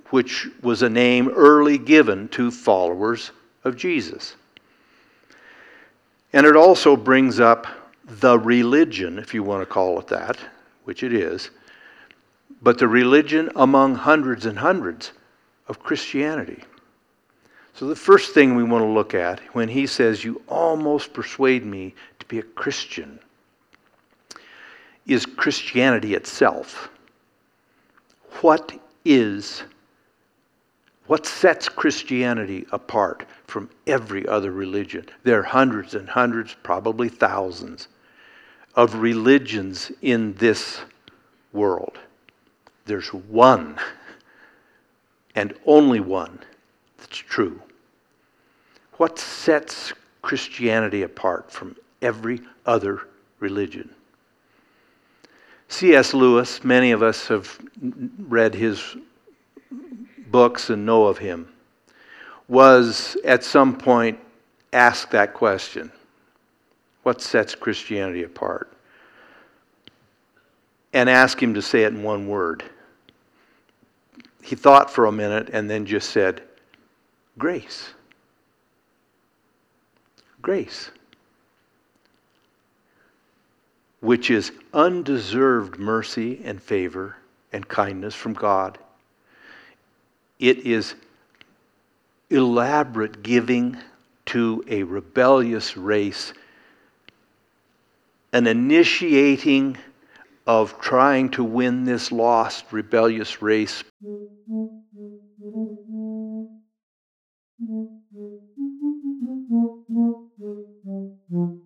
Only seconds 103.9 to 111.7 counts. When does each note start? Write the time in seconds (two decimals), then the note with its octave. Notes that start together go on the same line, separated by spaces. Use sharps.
104.01 G#3
104.47 A3
104.93 G#3
105.38 G#3
105.52 A3
105.65 G#3
105.85 A3
107.59 A#3
107.66 A3
108.12 G#3
108.57 C#4
108.80 D4
109.02 C#4
109.20 B3
109.25 C4
109.48 A#3
109.89 A3
109.93 A#3
110.38 G#3
110.84 G3
111.29 F3